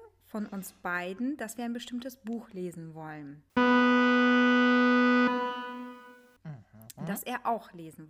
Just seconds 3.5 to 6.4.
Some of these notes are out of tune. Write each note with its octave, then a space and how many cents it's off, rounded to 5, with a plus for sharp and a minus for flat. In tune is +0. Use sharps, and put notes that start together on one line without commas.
B3 +0